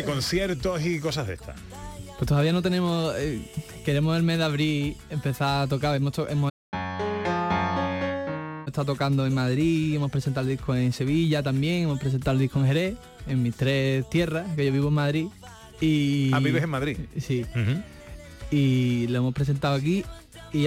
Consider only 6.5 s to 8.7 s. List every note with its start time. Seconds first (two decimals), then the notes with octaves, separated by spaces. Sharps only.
6.73 F#2
6.99 G#3
7.25 F3
7.50 F#2
7.76 C#4
8.01 C#4
8.27 D#3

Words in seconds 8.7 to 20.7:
estado tocando en Madrid, hemos presentado el disco en Sevilla también, hemos presentado el disco en Jerez, en mis tres tierras, que yo vivo en Madrid. Y, Ah, vives en Madrid. Sí. Y lo hemos presentado aquí y